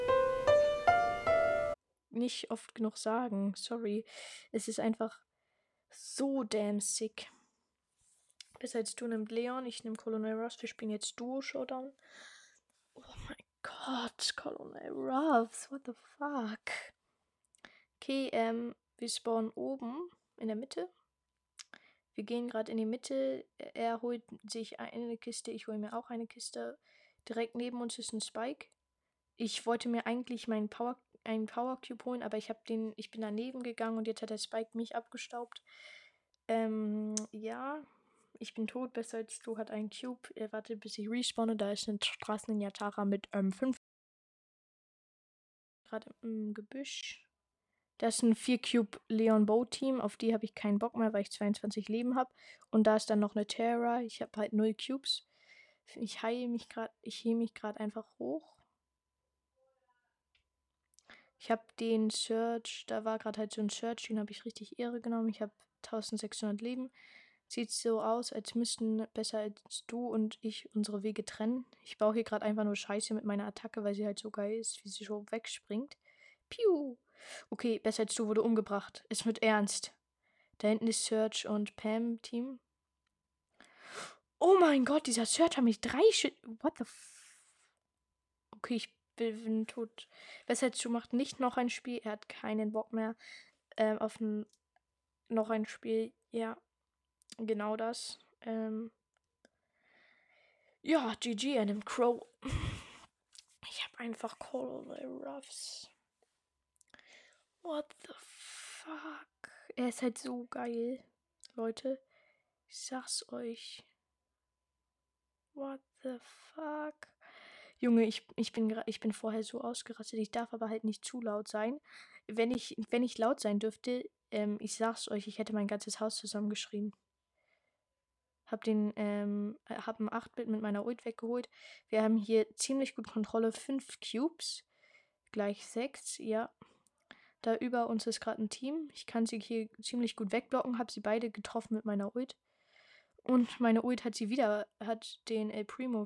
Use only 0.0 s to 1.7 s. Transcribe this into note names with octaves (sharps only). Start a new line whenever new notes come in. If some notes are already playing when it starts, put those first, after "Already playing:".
Already playing: B4
C5
D5
F5
E5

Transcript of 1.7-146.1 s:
nicht oft genug sagen. Sorry. Es ist einfach so damn sick. Besser als du nimmst Leon, ich nehme Colonel Ruffs. Wir spielen jetzt Duo Showdown. Oh mein Gott, Colonel Ruffs, what the fuck? Okay, ähm, wir spawnen oben in der Mitte. Wir gehen gerade in die Mitte. Er holt sich eine Kiste, ich hole mir auch eine Kiste. Direkt neben uns ist ein Spike. Ich wollte mir eigentlich meinen Power, einen Power Cube holen, aber ich habe den, ich bin daneben gegangen und jetzt hat der Spike mich abgestaubt. Ähm, ja, ich bin tot, besser als du, hat einen Cube. Er wartet, bis ich respawne. Da ist ein Straßen Tara mit ähm, 5. Gerade im Gebüsch. Das ist ein 4-Cube Leon Bow Team. Auf die habe ich keinen Bock mehr, weil ich 22 Leben habe. Und da ist dann noch eine Terra. Ich habe halt 0 Cubes. Ich heile mich gerade, ich hebe mich gerade einfach hoch. Ich habe den Search, da war gerade halt so ein Search, den habe ich richtig Ehre genommen. Ich habe 1600 Leben. Sieht so aus, als müssten besser als du und ich unsere Wege trennen. Ich baue hier gerade einfach nur Scheiße mit meiner Attacke, weil sie halt so geil ist, wie sie so wegspringt. Piu! Okay, besser als du wurde umgebracht. Es wird ernst. Da hinten ist Search und Pam Team. Oh mein Gott, dieser Search hat mich drei Sch What the f Okay, ich bin tot. Besser als du macht nicht noch ein Spiel. Er hat keinen Bock mehr ähm, auf ein, noch ein Spiel. Ja, genau das. Ähm, ja, GG, einem Crow. Ich habe einfach Colonel Ruffs. What the fuck? Er ist halt so geil. Leute, ich sag's euch. What the fuck? Junge, ich, ich, bin, ich bin vorher so ausgerastet. Ich darf aber halt nicht zu laut sein. Wenn ich, wenn ich laut sein dürfte, ähm, ich sag's euch, ich hätte mein ganzes Haus zusammengeschrien. Hab den, ähm, hab ein 8-Bit mit meiner Ult weggeholt. Wir haben hier ziemlich gut Kontrolle. 5 Cubes. Gleich 6, ja. Da über uns ist gerade ein Team. Ich kann sie hier ziemlich gut wegblocken, habe sie beide getroffen mit meiner Ult. Und meine Ult hat sie wieder, hat den El Primo